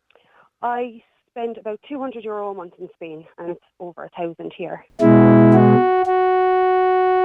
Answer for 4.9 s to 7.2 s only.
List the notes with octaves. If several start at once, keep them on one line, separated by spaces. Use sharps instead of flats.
B2 G#3 E4
F#4
F#4